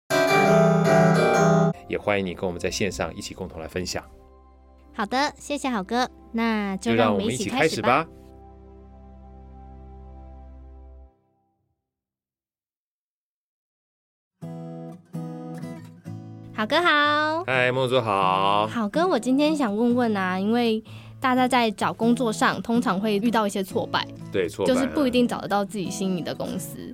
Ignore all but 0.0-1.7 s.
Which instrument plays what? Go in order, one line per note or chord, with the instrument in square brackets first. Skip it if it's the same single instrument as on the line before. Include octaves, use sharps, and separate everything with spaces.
[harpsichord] C#4 D4 E4 F#4 C5 D#5
B1 G2 D3 C#4 G4 D5
E2 G3 A3
A2 D3 E3 F#3 G3
A#1 F2 F#4 G4
E2 G2 C6 C#6